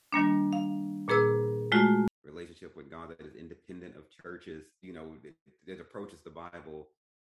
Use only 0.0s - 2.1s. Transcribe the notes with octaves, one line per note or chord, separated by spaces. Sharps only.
D#3 G3 A#3 D4
F5
A#2 A#3 G#4 B4 E6
G#3 A3 F4 F#4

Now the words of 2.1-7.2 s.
relationship with God that is independent of churches, you know, that, that approaches the Bible,